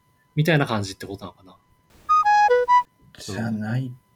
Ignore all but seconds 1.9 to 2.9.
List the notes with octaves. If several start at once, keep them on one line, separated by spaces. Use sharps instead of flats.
D#6
G#5
B4
B5